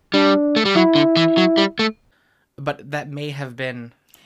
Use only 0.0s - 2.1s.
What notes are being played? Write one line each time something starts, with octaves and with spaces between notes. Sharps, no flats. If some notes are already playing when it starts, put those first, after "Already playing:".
G3 D4
A3
G3
F#3 E4
D3
E3
F#3
G3
A3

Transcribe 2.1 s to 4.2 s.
But that may have been,